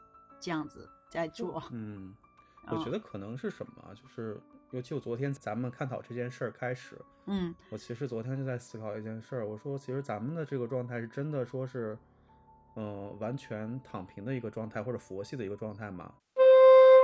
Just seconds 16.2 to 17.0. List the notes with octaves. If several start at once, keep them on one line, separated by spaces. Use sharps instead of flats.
C5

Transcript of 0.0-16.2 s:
这样子在做，嗯，我觉嗯。得可能是什么啊，就是尤其我昨天咱们探讨这件事儿开始，嗯。我其实昨天就在思考一件事儿，我说其实咱们的这个状态是真的说是，嗯、完全躺平的一个状态或者佛系的一个状态嘛？